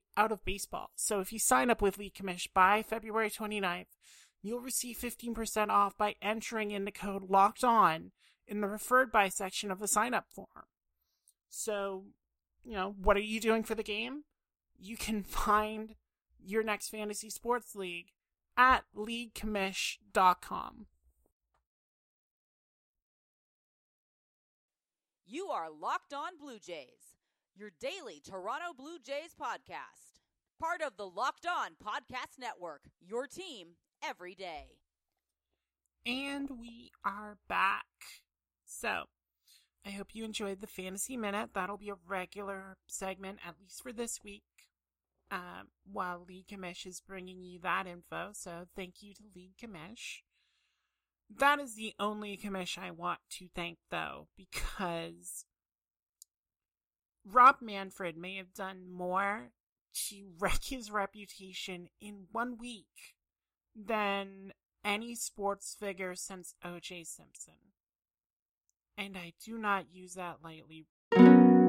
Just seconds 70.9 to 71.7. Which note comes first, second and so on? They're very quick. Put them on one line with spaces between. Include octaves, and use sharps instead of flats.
A#4 F#3 B3 F#4 C#4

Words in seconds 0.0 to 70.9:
out of baseball. So if you sign up with League Commish by February 29th, you'll receive 15% off by entering in the code locked on in the referred by section of the sign up form. So, you know, what are you doing for the game? You can find your next fantasy sports league at leaguecommish.com. You are Locked On Blue Jays, your daily Toronto Blue Jays podcast. Part of the Locked On Podcast Network, your team every day. And we are back. So, I hope you enjoyed the Fantasy Minute. That'll be a regular segment, at least for this week, um, while League Commish is bringing you that info. So, thank you to League Commish. That is the only commission I want to thank, though, because Rob Manfred may have done more to wreck his reputation in one week than any sports figure since O.J. Simpson. And I do not use that lightly.